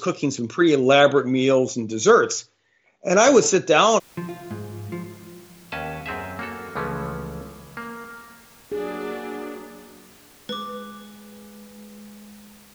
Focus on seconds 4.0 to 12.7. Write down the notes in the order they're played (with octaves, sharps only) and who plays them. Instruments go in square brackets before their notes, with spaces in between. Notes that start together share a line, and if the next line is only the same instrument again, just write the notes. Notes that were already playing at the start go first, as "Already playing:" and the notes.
[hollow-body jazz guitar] F3
F4
G#2
F3
[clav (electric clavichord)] D#2 C#4 B4 D#5 A5
F#2 C4 G#4 E5
A#3 F#4 A4
C#2 E3 F3 A3 C#4
A#3
[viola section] F#3 A#3 D4 [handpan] G#4
[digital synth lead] G#3 [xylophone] B4 D6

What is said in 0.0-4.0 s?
cooking some pretty elaborate meals and desserts. And I would sit down